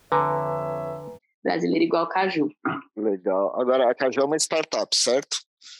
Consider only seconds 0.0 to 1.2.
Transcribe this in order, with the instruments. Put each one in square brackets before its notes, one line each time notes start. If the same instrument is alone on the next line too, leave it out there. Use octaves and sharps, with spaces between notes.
[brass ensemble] F2 C#5 E5 [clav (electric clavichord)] D3 [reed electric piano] B4 G#5 A#5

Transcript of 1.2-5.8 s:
brasileiro igual Caju. Legal. Agora, a Caju é uma startup, certo?